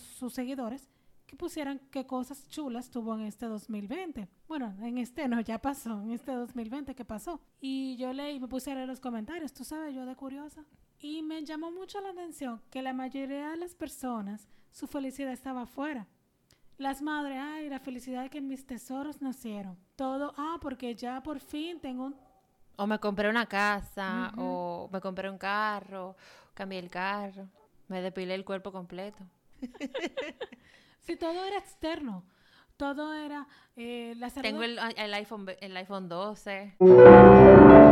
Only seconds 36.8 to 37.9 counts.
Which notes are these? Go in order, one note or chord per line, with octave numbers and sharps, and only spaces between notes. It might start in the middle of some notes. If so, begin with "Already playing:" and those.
Already playing: F#3
B2
B4
C2
G3
C3
D5
D2
A3 E5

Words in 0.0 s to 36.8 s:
sus seguidores que pusieran qué cosas chulas tuvo en este 2020. Bueno, en este no, ya pasó, en este 2020 ¿qué pasó. Y yo leí, me puse a leer los comentarios, tú sabes, yo de curiosa. Y me llamó mucho la atención que la mayoría de las personas, su felicidad estaba afuera. Las madres, ay, la felicidad de que mis tesoros nacieron. Todo, ah, porque ya por fin tengo un... O me compré una casa, o me compré un carro, cambié el carro, me depilé el cuerpo completo. sí, todo era externo. Todo era... Eh, la Tengo el, el, iPhone, el iPhone 12.